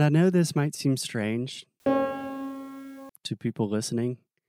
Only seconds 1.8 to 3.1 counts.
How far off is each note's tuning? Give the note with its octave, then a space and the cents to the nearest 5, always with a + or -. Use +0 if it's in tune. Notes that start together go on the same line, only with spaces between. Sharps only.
C#4 -40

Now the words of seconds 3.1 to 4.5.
to people listening